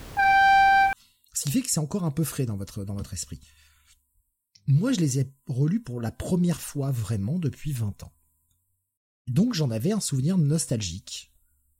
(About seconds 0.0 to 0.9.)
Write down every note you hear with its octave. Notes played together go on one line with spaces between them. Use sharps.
G5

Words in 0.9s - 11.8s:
Ce qui fait que c'est encore un peu frais dans votre dans votre esprit. Moi, je les ai relus pour la première fois vraiment depuis 20 ans. Donc j'en avais un souvenir nostalgique.